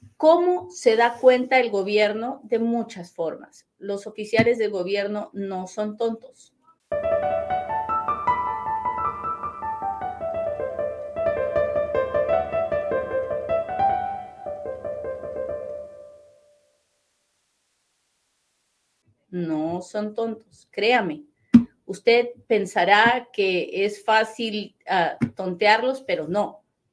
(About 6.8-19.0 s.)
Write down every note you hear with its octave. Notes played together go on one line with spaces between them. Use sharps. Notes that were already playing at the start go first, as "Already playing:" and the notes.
D5
E5
D5
F#5
E5
F#5
A5
E6
D6
B5
A5
A5
B5
E6
D6
E6
D6
A5
G5
F#5
E5
E5
D5
C5
D5
E5
D5
C5
D5
D5
C5
D5
E5
F#5
E5
D5
C5
C5
D5
E5
F#5
G5
F#5
D5
C5
D5
C5
D5
C5
D5